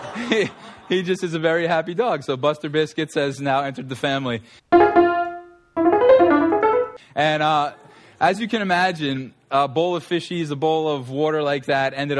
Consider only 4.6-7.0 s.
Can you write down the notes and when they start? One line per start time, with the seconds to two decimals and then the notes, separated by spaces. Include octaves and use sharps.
4.72 F4
4.80 G#4
4.96 F4
5.77 E4
5.85 F4
5.92 G#4
6.01 B4
6.09 C5
6.19 F4
6.26 E4
6.30 D4
6.41 E4
6.52 G#4
6.63 A4
6.73 B4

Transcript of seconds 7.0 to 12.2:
and uh, as you can imagine, a bowl of fishies, a bowl of water like that ended